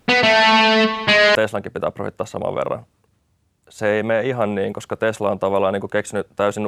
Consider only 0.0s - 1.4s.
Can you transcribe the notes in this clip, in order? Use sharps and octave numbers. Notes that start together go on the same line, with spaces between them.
B3
A3
G#3